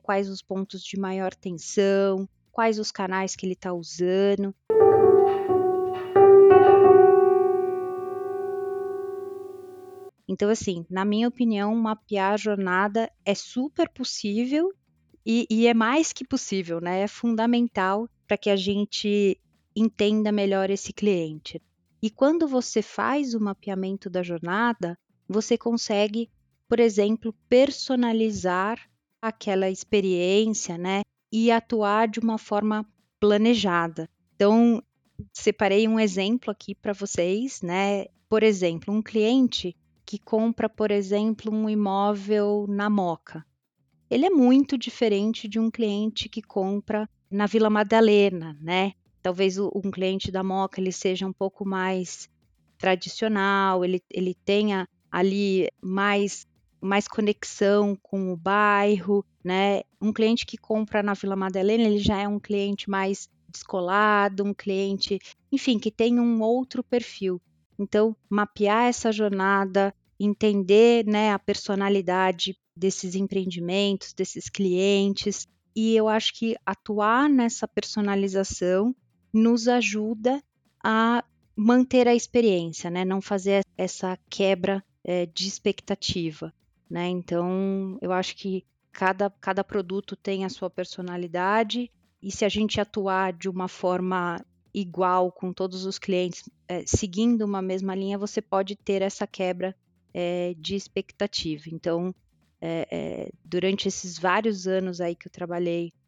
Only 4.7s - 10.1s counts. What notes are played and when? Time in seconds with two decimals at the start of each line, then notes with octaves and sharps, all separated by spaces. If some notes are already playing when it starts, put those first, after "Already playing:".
Already playing: A4
4.80 G4
4.92 G4
5.03 F#4
5.49 F#4
6.16 G4
6.50 F#4
6.67 G4
6.84 F#4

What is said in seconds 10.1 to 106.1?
Então, assim, na minha opinião, mapear a jornada é super possível e, e é mais que possível, né? É fundamental para que a gente entenda melhor esse cliente. E quando você faz o mapeamento da jornada, você consegue, por exemplo, personalizar aquela experiência, né? E atuar de uma forma planejada. Então, separei um exemplo aqui para vocês, né? Por exemplo, um cliente que compra, por exemplo, um imóvel na Moca. Ele é muito diferente de um cliente que compra na Vila Madalena, né? Talvez um cliente da Moca ele seja um pouco mais tradicional, ele, ele tenha ali mais mais conexão com o bairro, né? Um cliente que compra na Vila Madalena, ele já é um cliente mais descolado, um cliente, enfim, que tem um outro perfil. Então, mapear essa jornada, entender, né, a personalidade desses empreendimentos, desses clientes, e eu acho que atuar nessa personalização nos ajuda a manter a experiência, né? Não fazer essa quebra é, de expectativa, né? Então, eu acho que cada, cada produto tem a sua personalidade e se a gente atuar de uma forma igual com todos os clientes, é, seguindo uma mesma linha, você pode ter essa quebra é, de expectativa. Então, é, é, durante esses vários anos aí que eu trabalhei,